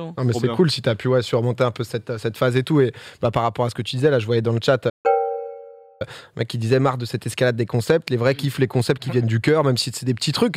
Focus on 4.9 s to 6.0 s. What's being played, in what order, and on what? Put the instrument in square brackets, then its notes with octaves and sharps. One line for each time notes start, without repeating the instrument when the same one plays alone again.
[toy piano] A#4 B4 C#5 G5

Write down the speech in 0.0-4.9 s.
hein. Non, mais c'est cool si tu as pu ouais, surmonter un peu cette, cette phase et tout. Et bah, par rapport à ce que tu disais, là, je voyais dans le chat, euh,